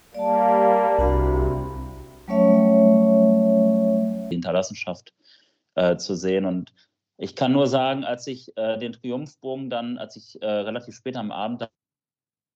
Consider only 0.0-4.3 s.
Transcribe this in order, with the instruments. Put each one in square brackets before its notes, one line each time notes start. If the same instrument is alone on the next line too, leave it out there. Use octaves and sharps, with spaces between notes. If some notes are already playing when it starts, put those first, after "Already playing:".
[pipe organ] G3 A#3 [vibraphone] D5 A5
[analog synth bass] C2 [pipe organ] C3 [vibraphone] D4 F#4 B5
[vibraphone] F#3 G3 A3 C#4 C#5 E5